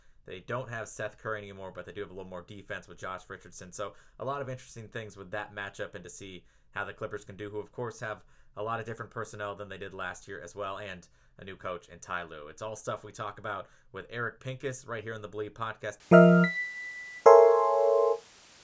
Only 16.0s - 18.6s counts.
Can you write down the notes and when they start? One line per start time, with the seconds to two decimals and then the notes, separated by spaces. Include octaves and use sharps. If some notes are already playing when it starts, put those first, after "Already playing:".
16.11 F3 A#4 D#5 E5 F6
16.44 B6
17.26 A4 A#4 C#5 E5 G#5 C6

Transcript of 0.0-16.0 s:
They don't have Seth Curry anymore, but they do have a little more defense with Josh Richardson. So a lot of interesting things with that matchup and to see how the Clippers can do, who of course have a lot of different personnel than they did last year as well, and a new coach in Ty Lue. It's all stuff we talk about with Eric Pincus right here on the Believe Podcast